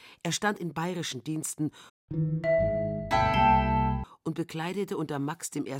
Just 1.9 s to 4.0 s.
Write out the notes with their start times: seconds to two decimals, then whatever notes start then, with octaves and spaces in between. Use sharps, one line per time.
2.11 D#3 E3
2.44 E3 E5
2.58 G#1 G#2 G#3
3.11 G1 D2 B2 E4 A4 G5
3.34 C2 G3 A#3 A5 C7 G7